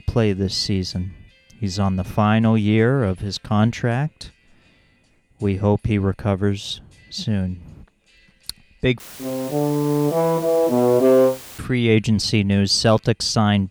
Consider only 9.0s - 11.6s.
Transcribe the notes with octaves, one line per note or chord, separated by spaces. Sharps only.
C3
D3
E3
E3
B2
C3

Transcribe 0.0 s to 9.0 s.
play this season. He's on the final year of his contract. We hope he recovers soon. Big